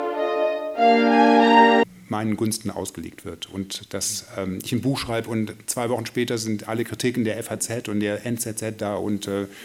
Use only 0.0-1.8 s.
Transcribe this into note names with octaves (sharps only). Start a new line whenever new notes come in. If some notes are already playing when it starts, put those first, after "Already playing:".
Already playing: D4 F4 A4
D#5
A#3 D4 G4 F5
G#5
A#5